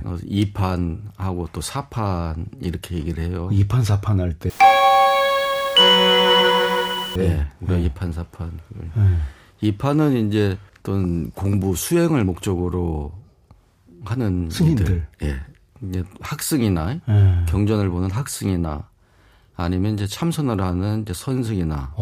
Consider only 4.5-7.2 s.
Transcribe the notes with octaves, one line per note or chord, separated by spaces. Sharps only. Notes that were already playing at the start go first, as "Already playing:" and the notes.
C#5 G5
F#3 B4 F#7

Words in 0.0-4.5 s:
2판하고 어, 또 4판 이렇게 얘기를 해요. 2판 4판 할 때.